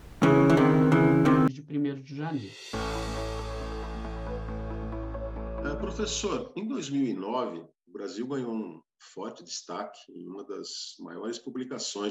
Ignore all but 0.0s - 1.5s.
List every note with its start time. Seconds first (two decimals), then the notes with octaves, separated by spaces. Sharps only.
0.23 C#3 E3
0.50 E3
0.57 C3 D#3
0.92 C#3 E3
1.25 C3 D#3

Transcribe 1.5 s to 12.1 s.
de 1 de janeiro. Professor, em 2009, o Brasil ganhou um forte destaque em uma das maiores publicações